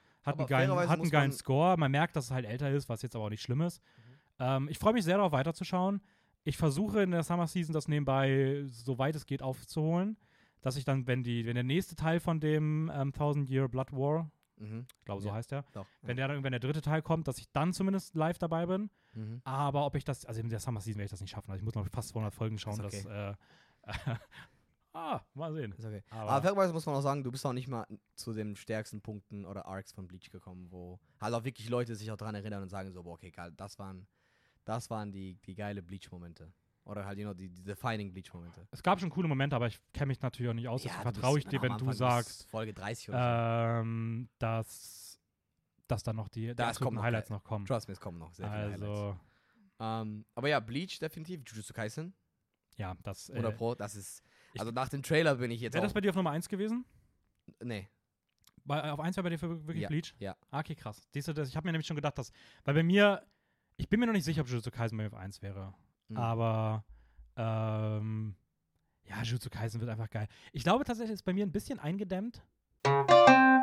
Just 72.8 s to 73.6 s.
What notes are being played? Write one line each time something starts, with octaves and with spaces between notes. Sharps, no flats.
C#3
F4 D5
C4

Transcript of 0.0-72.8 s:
Hat Aber einen geilen, hat einen geilen man- Score. Man merkt, dass es halt älter ist, was jetzt aber auch nicht schlimm ist. Mhm. Ähm, ich freue mich sehr darauf, weiterzuschauen. Ich versuche in der Summer Season das nebenbei, soweit es geht, aufzuholen. Dass ich dann, wenn, die, wenn der nächste Teil von dem ähm, Thousand Year Blood War, Mhm. ich glaube, so Ja. heißt der, Doch. wenn der dann irgendwann der dritte Teil kommt, dass ich dann zumindest live dabei bin. Mhm. Aber ob ich das, also in der Summer Season werde ich das nicht schaffen. Also ich muss noch fast 200 Folgen schauen. Ist dass, äh, ah, mal sehen. Ist okay. Aber- Aber, fairerweise muss man auch sagen, du bist auch nicht mal zu den stärksten Punkten oder Arcs von Bleach gekommen, wo halt auch wirklich Leute sich auch dran erinnern und sagen so, boah, okay, geil, das waren, das waren die, die geile Bleach-Momente. Oder halt, you know, die, die defining Bleach-Momente. Es gab schon coole Momente, aber ich kenne mich natürlich auch nicht aus. Du vertraue ich dir, wenn Anfang, du sagst, Folge 30 oder ähm, dass, dass dann noch die, die Das absoluten noch, Highlights noch kommen. so. Trust me, es kommen noch sehr viele Highlights. also, Ähm, aber ja, Bleach definitiv, Jujutsu Kaisen, ja, das. 100 Äh, Pro, das ist, ich- also nach dem Trailer bin ich jetzt Wäre das bei dir auf Nummer 1 gewesen? nee, Bei, auf 1 war bei dir für wirklich ja, Bleach? Ja. Ah, okay, krass. Siehst du, das, ich habe mir nämlich schon gedacht, dass, weil bei mir, ich bin mir noch nicht sicher, ob Jujutsu Kaisen bei mir auf 1 wäre. Mhm. Aber, ähm, ja, Jujutsu Kaisen wird einfach geil. Ich glaube tatsächlich, ist bei mir ein bisschen eingedämmt.